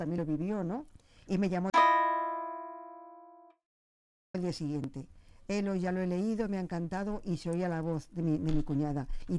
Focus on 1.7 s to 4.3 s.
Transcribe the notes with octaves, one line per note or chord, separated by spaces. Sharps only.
E4 F4 D#5